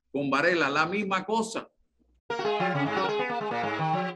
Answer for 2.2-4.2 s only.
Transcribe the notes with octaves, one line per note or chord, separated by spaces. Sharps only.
A#3 A#4
F#4
G#3 G#4
F3 F4
C#3 C#4
G#2 G#3
F#3 F#4
A#4
G#3 G#4
B3
A#3
G#3
A#2 A#3
G#2 G#3
D#3
F3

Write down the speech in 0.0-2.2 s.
Con Varela, la misma cosa.